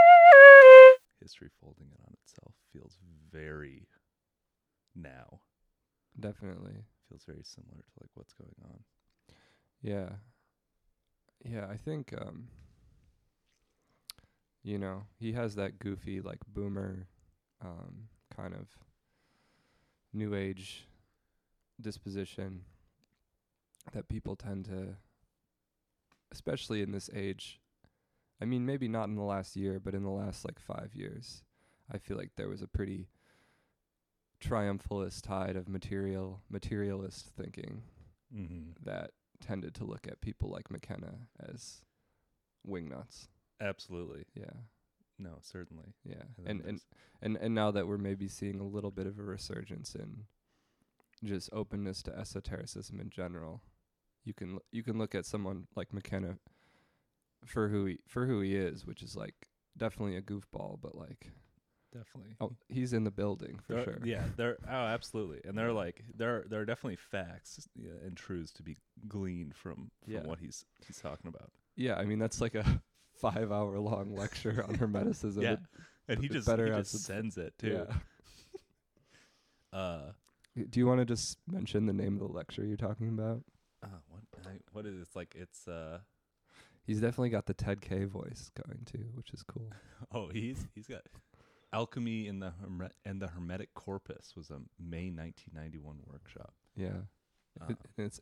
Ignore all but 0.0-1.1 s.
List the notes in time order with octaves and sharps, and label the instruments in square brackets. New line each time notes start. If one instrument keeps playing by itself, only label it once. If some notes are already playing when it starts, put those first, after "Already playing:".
Already playing: [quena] F5
C#5
C5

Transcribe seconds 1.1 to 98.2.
history folding it on itself feels very now Definitely. feels very similar to like what's going on Yeah. Yeah, I think um you know, he has that goofy like boomer um kind of new age disposition that people tend to especially in this age. I mean, maybe not in the last year, but in the last like 5 years, I feel like there was a pretty triumphalist tide of material materialist thinking mm-hmm. that tended to look at people like McKenna as wingnuts. absolutely Yeah, no certainly yeah, and and and and now that we're maybe seeing a little bit of a resurgence in just openness to esotericism in general, you can you can look at someone like McKenna for who he for who he is, which is like definitely a goofball, but like definitely oh, he's in the building for There- sure. yeah there oh absolutely and they're like there there are definitely facts yeah, and truths to be gleaned from from Yeah. what he's he's talking about yeah. I mean, that's like a five hour long lecture on hermeticism. yeah It- and he it just better he have just some- sends it too yeah. uh Do you want to just mention the name of the lecture you're talking about? uh, what I, what is it? It's like it's uh He's definitely got the Ted K voice going too, which is cool. Oh, he's he's got alchemy in the Herme- and the hermetic corpus was a May 1991 workshop. Yeah, Uh, it, it's